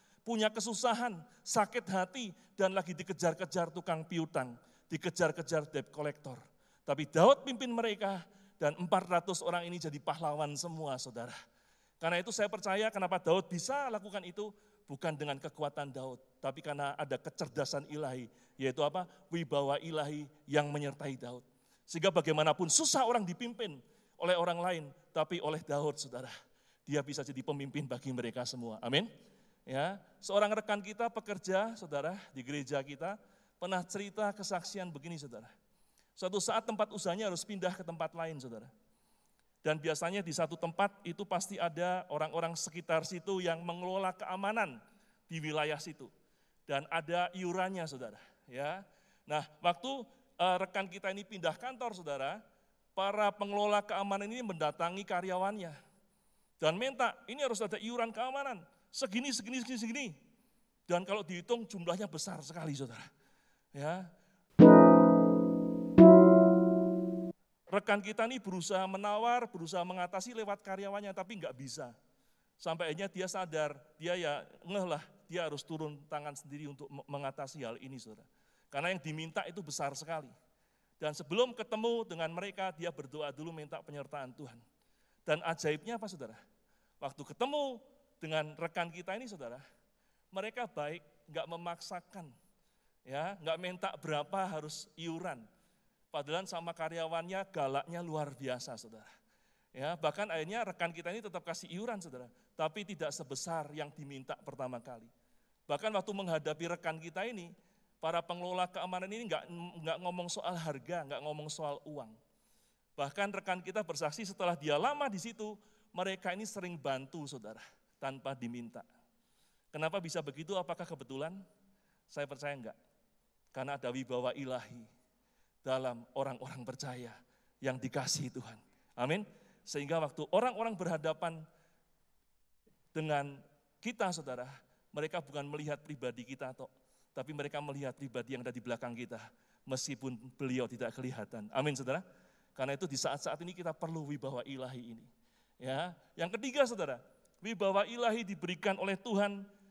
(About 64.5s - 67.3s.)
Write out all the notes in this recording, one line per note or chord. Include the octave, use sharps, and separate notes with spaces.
F3 A3 C#4 D#4 B4
F#3 E4 F4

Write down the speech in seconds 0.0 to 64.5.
punya kesusahan, sakit hati, dan lagi dikejar-kejar tukang piutang, dikejar-kejar debt collector. Tapi Daud pimpin mereka, dan 400 orang ini jadi pahlawan semua saudara. Karena itu saya percaya kenapa Daud bisa lakukan itu bukan dengan kekuatan Daud, tapi karena ada kecerdasan ilahi, yaitu apa? Wibawa ilahi yang menyertai Daud. Sehingga bagaimanapun susah orang dipimpin oleh orang lain, tapi oleh Daud saudara. Dia bisa jadi pemimpin bagi mereka semua. Amin. Ya, seorang rekan kita pekerja, saudara, di gereja kita pernah cerita kesaksian begini, saudara. Suatu saat tempat usahanya harus pindah ke tempat lain, saudara. Dan biasanya di satu tempat itu pasti ada orang-orang sekitar situ yang mengelola keamanan di wilayah situ. Dan ada iurannya, saudara. Ya, Nah, waktu uh, rekan kita ini pindah kantor, saudara, para pengelola keamanan ini mendatangi karyawannya. Dan minta, ini harus ada iuran keamanan. Segini, segini, segini, segini. Dan kalau dihitung jumlahnya besar sekali, saudara. Ya,